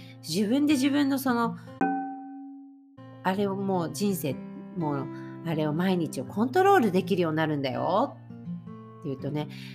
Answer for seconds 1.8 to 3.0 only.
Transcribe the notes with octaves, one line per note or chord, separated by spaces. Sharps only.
C#4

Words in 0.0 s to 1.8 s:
自分で自分のその